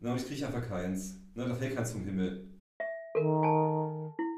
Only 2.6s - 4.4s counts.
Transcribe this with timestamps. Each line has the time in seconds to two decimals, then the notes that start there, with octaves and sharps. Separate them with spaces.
2.80 E5
3.15 D#3 A4 A#4
3.43 G#5 A5
4.19 E4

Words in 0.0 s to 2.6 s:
Ne, und ich kriege einfach keins. Ne, da fällt keins vom Himmel.